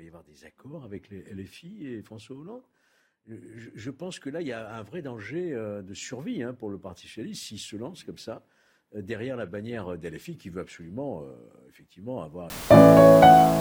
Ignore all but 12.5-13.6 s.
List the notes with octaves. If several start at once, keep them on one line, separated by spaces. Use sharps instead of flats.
A1 A2 E3 D5
C#5
F#5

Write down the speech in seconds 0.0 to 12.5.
va y avoir des accords avec les LFI et François Hollande je, je pense que là, il y a un vrai danger euh, de survie hein, pour le Parti socialiste s'il se lance comme ça euh, derrière la bannière d'LFI qui veut absolument, euh, effectivement, avoir